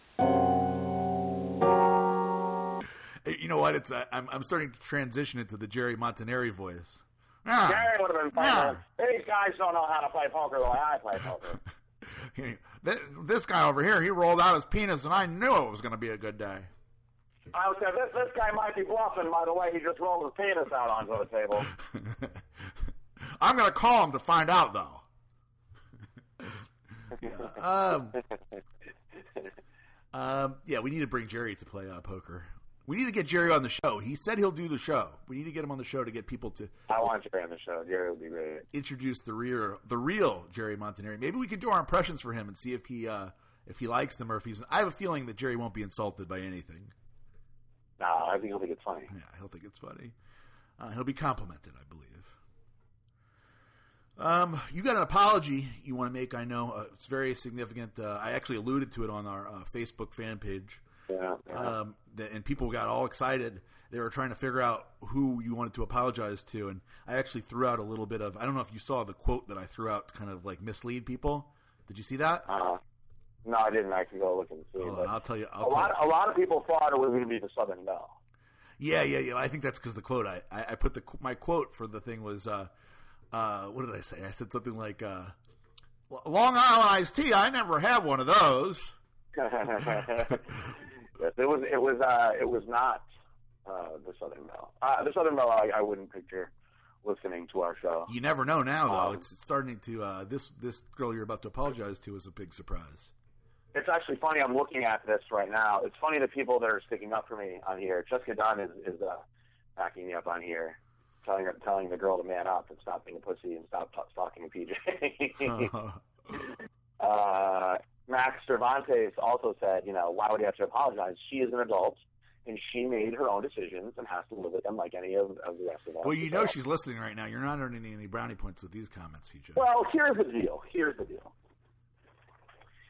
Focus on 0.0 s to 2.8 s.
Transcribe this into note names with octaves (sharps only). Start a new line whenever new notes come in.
F#2 C3 F#5
F#3 G4 A#4